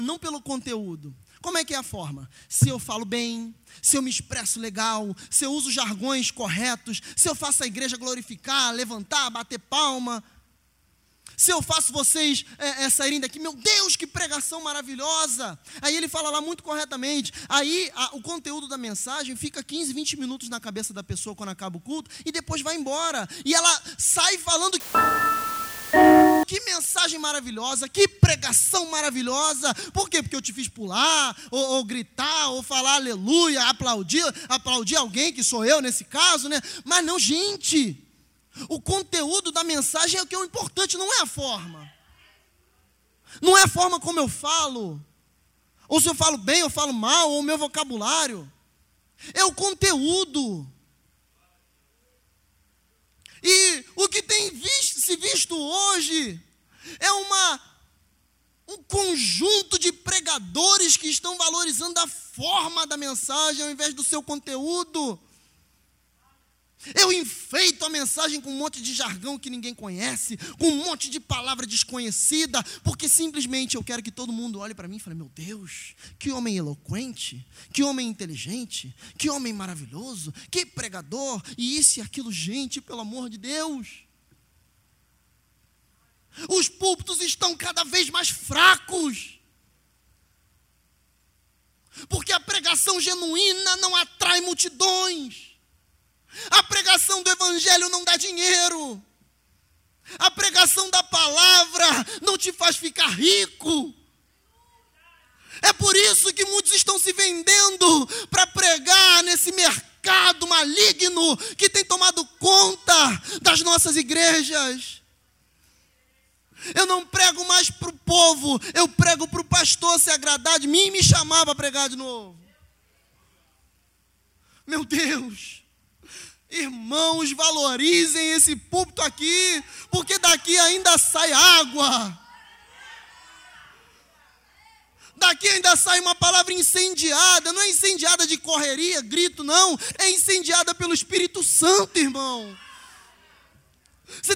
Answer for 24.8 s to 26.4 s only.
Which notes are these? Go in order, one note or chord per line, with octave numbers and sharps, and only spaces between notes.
E6 A6
D#4 F#4 F#5 A6 A#6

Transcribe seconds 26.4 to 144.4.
que mensagem maravilhosa, que pregação maravilhosa. Por quê? Porque eu te fiz pular, ou, ou gritar, ou falar aleluia, aplaudir, aplaudir alguém, que sou eu nesse caso, né? Mas não, gente. O conteúdo da mensagem é o que é o importante, não é a forma. Não é a forma como eu falo, ou se eu falo bem ou falo mal, ou o meu vocabulário. É o conteúdo. E o que tem visto, se visto hoje é uma um conjunto de pregadores que estão valorizando a forma da mensagem ao invés do seu conteúdo. Eu enfeito a mensagem com um monte de jargão que ninguém conhece, com um monte de palavra desconhecida, porque simplesmente eu quero que todo mundo olhe para mim e fale: Meu Deus, que homem eloquente, que homem inteligente, que homem maravilhoso, que pregador, e isso e aquilo, gente, pelo amor de Deus. Os púlpitos estão cada vez mais fracos. Porque a pregação genuína não atrai multidões. A pregação do Evangelho não dá dinheiro. A pregação da palavra não te faz ficar rico. É por isso que muitos estão se vendendo para pregar nesse mercado maligno que tem tomado conta das nossas igrejas. Eu não prego mais para o povo, eu prego para o pastor se agradar de mim e me chamar para pregar de novo. Meu Deus, Irmãos, valorizem esse púlpito aqui, porque daqui ainda sai água. Daqui ainda sai uma palavra incendiada, não é incendiada de correria, grito, não, é incendiada pelo Espírito Santo, irmão. Você